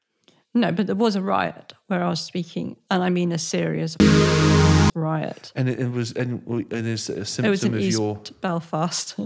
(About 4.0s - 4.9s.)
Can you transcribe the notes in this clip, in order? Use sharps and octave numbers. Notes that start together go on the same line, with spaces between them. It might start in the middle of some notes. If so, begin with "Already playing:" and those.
Already playing: F2 D#3 G#3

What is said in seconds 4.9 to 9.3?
riot. And it, it was and, and it's a It was symptom in of East your. Belfast.